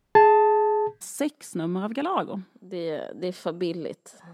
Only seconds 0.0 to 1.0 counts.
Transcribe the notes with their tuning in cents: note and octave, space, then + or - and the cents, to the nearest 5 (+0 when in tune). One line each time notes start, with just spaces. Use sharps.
G#4 +20 A5 +0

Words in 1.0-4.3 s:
sex nummer av Galago. Det, det är för billigt.